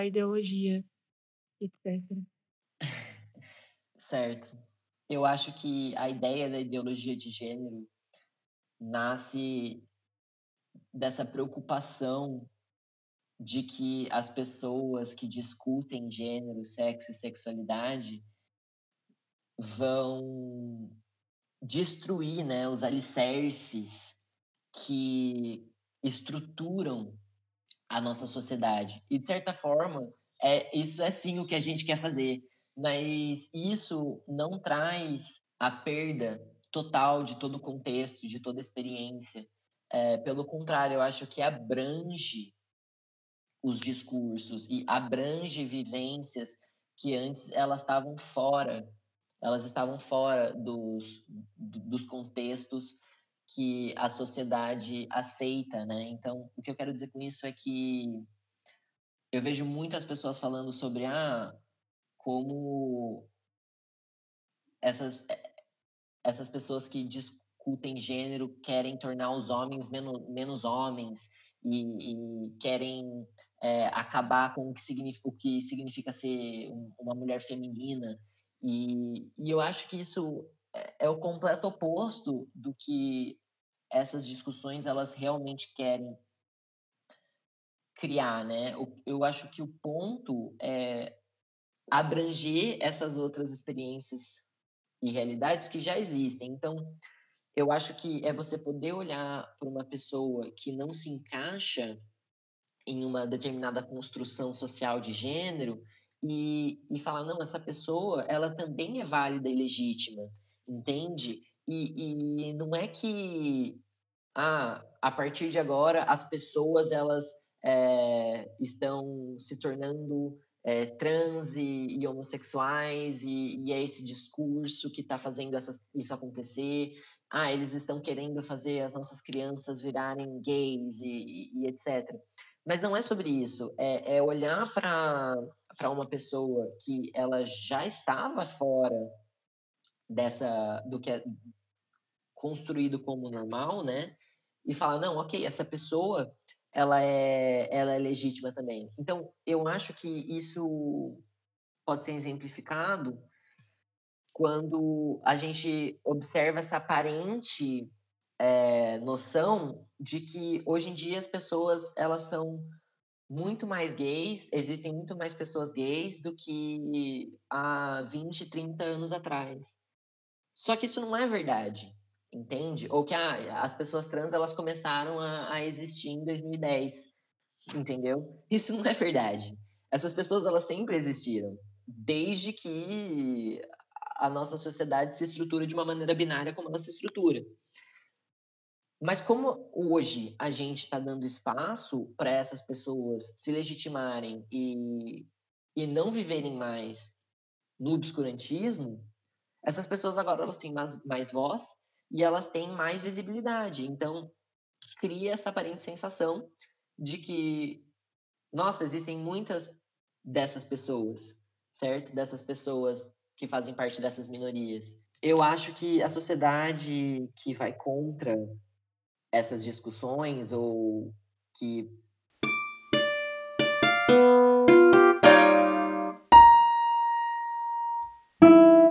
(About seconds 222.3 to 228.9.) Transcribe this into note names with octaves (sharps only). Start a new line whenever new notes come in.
D6
D5
D5
F5
B3
F4
G4
G3 A#3 D#4 F4 C#5 D5
A#5
E4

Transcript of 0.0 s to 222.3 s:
a ideologia, etc. Certo. Eu acho que a ideia da ideologia de gênero nasce dessa preocupação de que as pessoas que discutem gênero, sexo e sexualidade vão destruir né, os alicerces que estruturam a nossa sociedade. E, de certa forma, é, isso é sim o que a gente quer fazer, mas isso não traz a perda total de todo o contexto, de toda a experiência. É, pelo contrário, eu acho que abrange os discursos e abrange vivências que antes elas estavam fora elas estavam fora dos, dos contextos que a sociedade aceita, né? Então, o que eu quero dizer com isso é que eu vejo muitas pessoas falando sobre ah, como essas essas pessoas que discutem gênero querem tornar os homens menos, menos homens e, e querem é, acabar com o que significa, o que significa ser uma mulher feminina e, e eu acho que isso é, é o completo oposto do que essas discussões elas realmente querem criar, né? Eu acho que o ponto é abranger essas outras experiências e realidades que já existem. Então, eu acho que é você poder olhar para uma pessoa que não se encaixa em uma determinada construção social de gênero e, e falar, não, essa pessoa, ela também é válida e legítima, entende? E, e não é que, ah, a partir de agora, as pessoas, elas é, estão se tornando é, trans e, e homossexuais, e, e, é esse discurso que está fazendo isso acontecer. Ah, eles estão querendo fazer as nossas crianças virarem gays e, e etc. Mas não é sobre isso. É, é olhar para uma pessoa que ela já estava fora dessa do que é construído como normal, né? E falar, não, ok, essa pessoa ela é, ela é legítima também. Então, eu acho que isso pode ser exemplificado quando a gente observa essa aparente é, noção de que hoje em dia as pessoas elas são muito mais gays, existem muito mais pessoas gays do que há 20, 30 anos atrás. Só que isso não é verdade entende? Ou que ah, as pessoas trans elas começaram a, a existir em 2010, entendeu? Isso não é verdade. Essas pessoas elas sempre existiram, desde que a nossa sociedade se estrutura de uma maneira binária como ela se estrutura. Mas como hoje a gente está dando espaço para essas pessoas se legitimarem e, e não viverem mais no obscurantismo, essas pessoas agora elas têm mais, mais voz e elas têm mais visibilidade. Então, cria essa aparente sensação de que, nossa, existem muitas dessas pessoas, certo? Dessas pessoas que fazem parte dessas minorias. Eu acho que a sociedade que vai contra essas discussões ou que